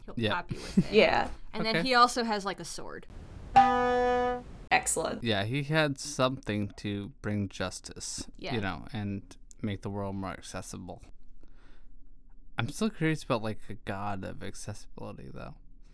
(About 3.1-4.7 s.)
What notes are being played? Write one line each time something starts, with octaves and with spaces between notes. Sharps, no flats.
B3 G5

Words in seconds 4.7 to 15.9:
excellent. Yeah, he had something to bring justice, Yeah. you know, and make the world more accessible. I'm still curious about like a god of accessibility though.